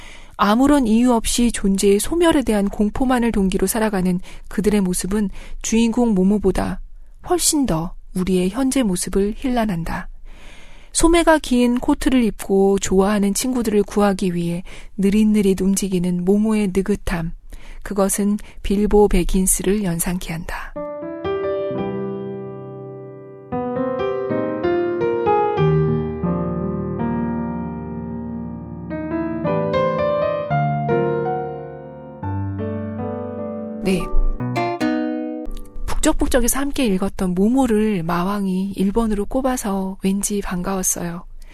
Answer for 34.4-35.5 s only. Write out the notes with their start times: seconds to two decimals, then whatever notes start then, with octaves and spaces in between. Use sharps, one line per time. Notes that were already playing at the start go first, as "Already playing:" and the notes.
Already playing: B1 B2
34.56 D4 F4
34.81 B3 D#4